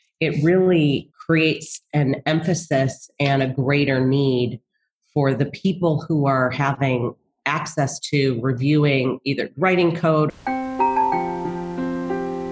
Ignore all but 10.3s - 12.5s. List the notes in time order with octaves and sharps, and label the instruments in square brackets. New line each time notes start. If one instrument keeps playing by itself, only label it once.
[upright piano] C4 [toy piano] G5
[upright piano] G4 [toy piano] A#5
[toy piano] A5
[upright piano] F3 [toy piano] G5
[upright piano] F3
C4
G4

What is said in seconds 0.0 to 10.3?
it really creates an emphasis and a greater need for the people who are having access to reviewing either writing code